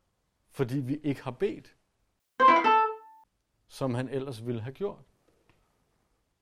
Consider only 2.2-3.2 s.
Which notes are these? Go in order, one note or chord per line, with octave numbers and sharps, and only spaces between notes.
C5
E4
F5
A4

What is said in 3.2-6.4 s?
som han ellers ville have gjort.